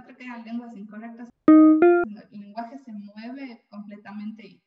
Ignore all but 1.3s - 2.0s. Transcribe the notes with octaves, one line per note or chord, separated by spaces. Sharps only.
D#4
F4